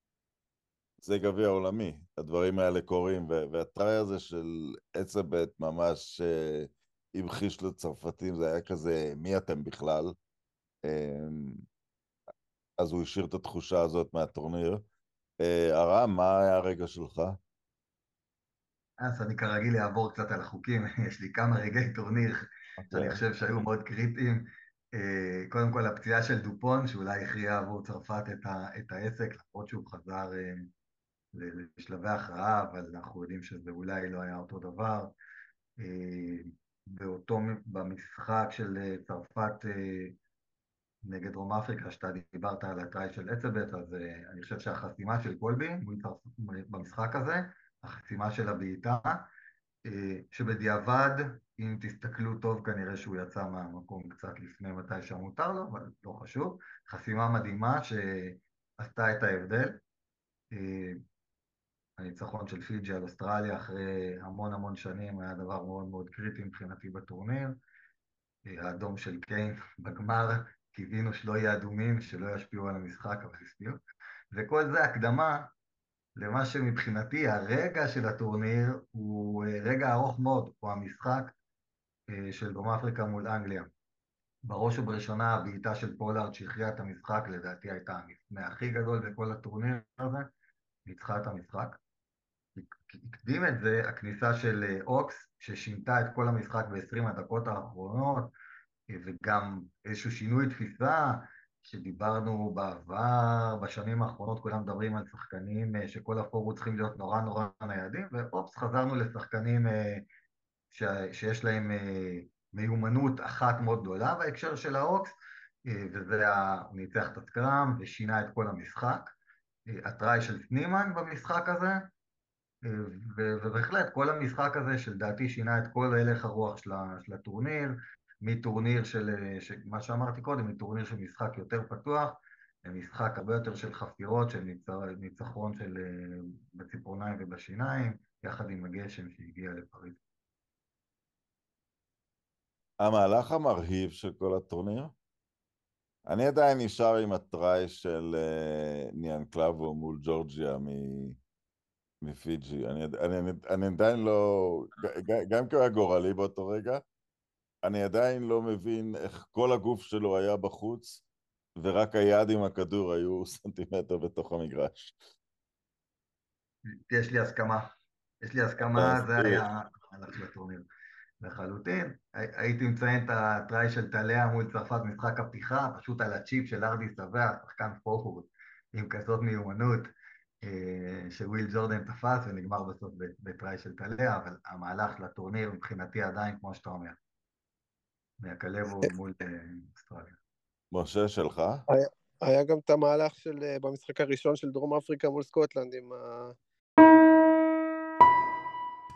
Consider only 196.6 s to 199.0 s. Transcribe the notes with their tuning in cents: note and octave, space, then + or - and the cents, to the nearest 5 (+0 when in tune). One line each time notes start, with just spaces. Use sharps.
D#4 +45
B5 -10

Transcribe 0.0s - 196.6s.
זה גביע עולמי, הדברים האלה קורים, והטראי הזה של אצבט ממש אה, המחיש לצרפתים, זה היה כזה, מי אתם בכלל? אה, אז הוא השאיר את התחושה הזאת מהטורניר. אה, ארם, מה היה הרגע שלך? אז אני כרגיל אעבור קצת על החוקים, יש לי כמה רגעי טורניר okay. שאני אוקיי. חושב שהיו מאוד קריטיים. קודם כל הפציעה של דופון, שאולי הכריע עבור צרפת את, ה, את העסק, למרות שהוא חזר לשלבי הכרעה, אבל אנחנו יודעים שזה אולי לא היה אותו דבר. אה, באותו, במשחק של אה, צרפת אה, נגד דרום אפריקה, שאתה דיברת על הטראי של אצבט, אז אני חושב שהחסימה של קולבי במשחק הזה, החסימה של הבעיטה, שבדיעבד אם תסתכלו טוב, כנראה שהוא יצא מהמקום קצת לפני מתי שמותר לו, אבל לא חשוב. חסימה מדהימה שעשתה את ההבדל. הניצחון של פיג'י על אוסטרליה אחרי המון המון שנים היה דבר מאוד מאוד קריטי מבחינתי בטורניר. האדום של קיין בגמר, קיווינו שלא יהיו אדומים, שלא ישפיעו על המשחק, אבל השפיעו. וכל זה הקדמה למה שמבחינתי הרגע של הטורניר הוא אה, רגע ארוך מאוד, הוא המשחק אה, של דרום אפריקה מול אנגליה. בראש ובראשונה הבעיטה של פולארד שהכריעה את המשחק, לדעתי הייתה המפנה הכי גדול בכל הטורניר הזה, ניצחה את המשחק. הקדים את זה הכניסה של אה, אוקס, ששינתה את כל המשחק ב-20 הדקות האחרונות, וגם איזשהו שינוי תפיסה, שדיברנו בעבר, בשנים האחרונות כולם מדברים על שחקנים אה, שכל ה forwards צריכים להיות נורא נורא ניידים, ואופס, חזרנו לשחקנים אה, ש... שיש להם אה, מיומנות אחת מאוד גדולה בהקשר של האוקס, וזה, ה... הוא ניצח את הסקראם ושינה את כל המשחק. הטראי של סנימן במשחק הזה, ובהחלט כל המשחק הזה שלדעתי שינה את כל הלך הרוח של הטורניר, מטורניר של, מה שאמרתי קודם, מטורניר של משחק יותר פתוח, למשחק הרבה יותר של חפירות, של ניצחון של בציפורניים ובשיניים, יחד עם הגשם שהגיע לפריז. המהלך המרהיב של כל הטורניר? אני עדיין נשאר עם הטראי של uh, ניאן קלאבו מול ג'ורג'יה מפיג'י. אני, אני, אני, אני עדיין לא, גם כי הוא היה גורלי באותו רגע, אני עדיין לא מבין איך כל הגוף שלו היה בחוץ, ורק היד עם הכדור היו סנטימטר בתוך המגרש. יש לי הסכמה. יש לי הסכמה, זה היה הלך לטורניר. לחלוטין. הייתי מציין את הטראי של טליה מול צרפת משחק הפתיחה, פשוט על הצ'יפ של ארדי סבע, שחקן פורפורד, עם כזאת מיומנות, שוויל ג'ורדן תפס ונגמר בסוף בטראי של טליה, אבל המהלך לטורניר מבחינתי עדיין, כמו שאתה אומר, מהכלב הוא מול אה, אוסטרליה. משה, שלך? היה, היה גם את המהלך של, אה, במשחק הראשון של דרום אפריקה מול סקוטלנד, עם, ה,